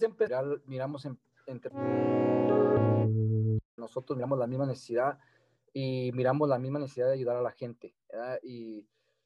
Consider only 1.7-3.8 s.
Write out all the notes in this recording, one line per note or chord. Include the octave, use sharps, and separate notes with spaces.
G#2 B2 C#4
G#4
A2